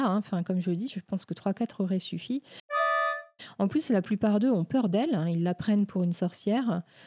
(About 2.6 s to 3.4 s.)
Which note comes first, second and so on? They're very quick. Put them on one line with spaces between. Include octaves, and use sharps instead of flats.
D5 D#6 E5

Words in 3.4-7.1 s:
En plus, la plupart d'eux ont peur d'elle. Hein. Ils la prennent pour une sorcière.